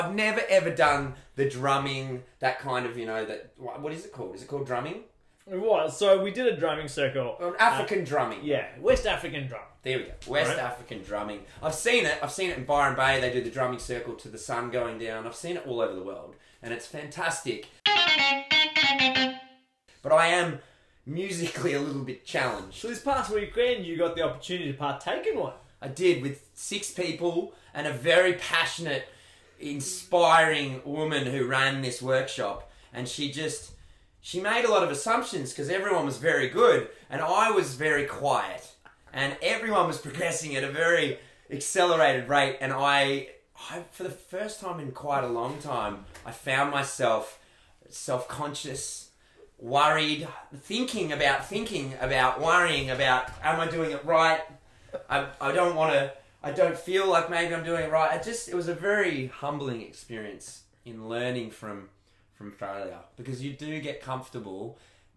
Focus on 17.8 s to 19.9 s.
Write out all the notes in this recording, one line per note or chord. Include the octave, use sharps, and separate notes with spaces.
G#4
F4
D#4
C#4
D#4
D#4
C#4
C4
C4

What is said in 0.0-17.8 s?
I've never ever done the drumming, that kind of, you know, that what is it called? Is it called drumming? It was. So we did a drumming circle. Or African uh, drumming. Yeah, West African drum. There we go. West Right. African drumming. I've seen it. I've seen it in Byron Bay. They do the drumming circle to the sun going down. I've seen it all over the world, and it's fantastic.